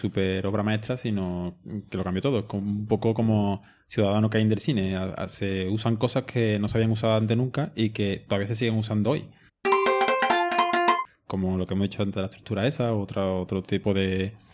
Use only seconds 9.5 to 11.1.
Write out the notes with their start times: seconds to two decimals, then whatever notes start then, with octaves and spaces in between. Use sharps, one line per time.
9.65 G4
9.72 C6
9.86 C5
10.01 G5
10.08 C5
10.22 G5
10.30 F4 A5
10.51 F4
10.58 C6
10.73 F4
10.88 C6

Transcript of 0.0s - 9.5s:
súper obra maestra, sino que lo cambió todo. Es un poco como Ciudadano Kane del cine. A- a- se usan cosas que no se habían usado antes nunca y que todavía se siguen usando hoy.